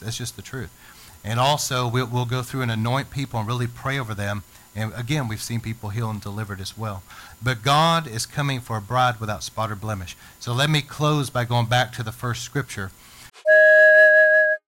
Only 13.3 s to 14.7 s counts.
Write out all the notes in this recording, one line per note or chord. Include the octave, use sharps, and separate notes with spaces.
D#5 G#6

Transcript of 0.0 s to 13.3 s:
That's just the truth. And also, we'll, we'll go through and anoint people and really pray over them and again, we've seen people healed and delivered as well. But God is coming for a bride without spot or blemish. So let me close by going back to the first scripture.